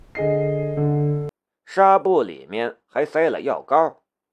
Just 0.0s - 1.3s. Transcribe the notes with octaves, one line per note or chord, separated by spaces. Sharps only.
D3 G#4 D#5 C7
D3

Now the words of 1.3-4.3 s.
纱布里面还塞了药膏，